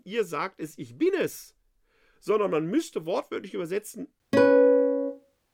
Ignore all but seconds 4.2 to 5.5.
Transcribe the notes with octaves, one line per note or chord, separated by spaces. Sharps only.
C#4 B4